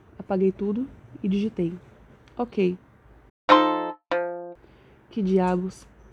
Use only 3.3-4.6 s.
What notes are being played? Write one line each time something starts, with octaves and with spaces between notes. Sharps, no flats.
F3 D#4 A4 C6
F3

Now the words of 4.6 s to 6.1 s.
Que diabos.